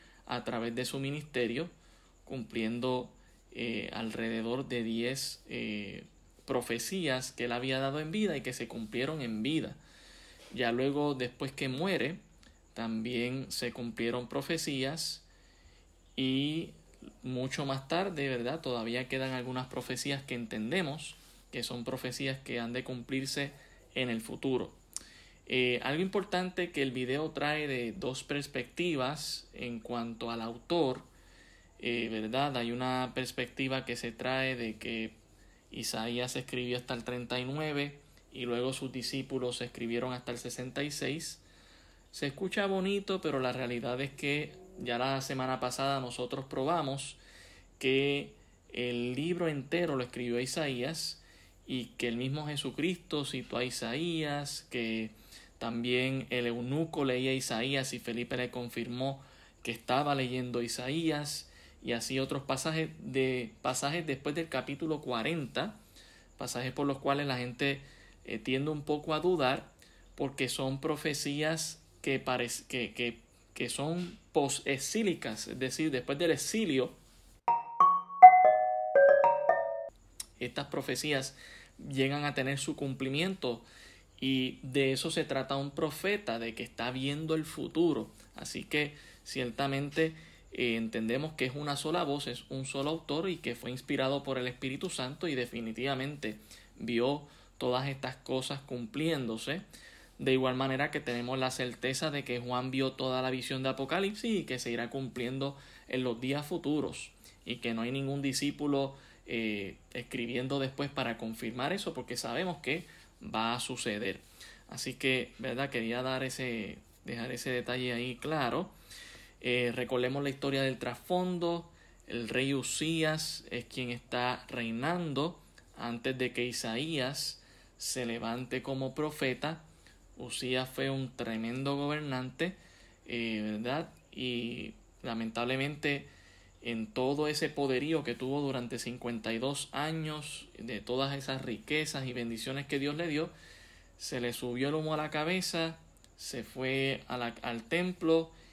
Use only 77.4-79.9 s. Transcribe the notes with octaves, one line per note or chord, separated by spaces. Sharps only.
A#5
C#6
F#5
D#5
C#5
D5
A#5
E5